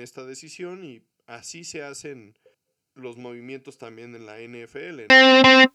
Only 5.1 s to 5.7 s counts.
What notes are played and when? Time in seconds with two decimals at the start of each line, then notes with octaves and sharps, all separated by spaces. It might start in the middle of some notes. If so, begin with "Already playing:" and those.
Already playing: C4
5.44 C4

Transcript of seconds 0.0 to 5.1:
esta decisión y así se hacen los movimientos también en la NFL,